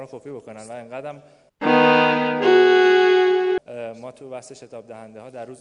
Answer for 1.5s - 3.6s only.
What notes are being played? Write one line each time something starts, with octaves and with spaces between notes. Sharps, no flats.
D#3 B3
F#4 G#4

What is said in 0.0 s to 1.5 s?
رو کپی بکنن و اینقدر